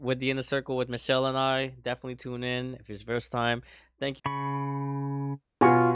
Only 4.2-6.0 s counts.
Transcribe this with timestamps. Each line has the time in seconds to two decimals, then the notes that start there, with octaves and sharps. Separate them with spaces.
4.26 C#3 B5 C#6
5.61 B2 F4 F#4 G#5 C#6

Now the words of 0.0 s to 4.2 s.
with the Inner Circle with Michelle and I, definitely tune in. If it's first time, thank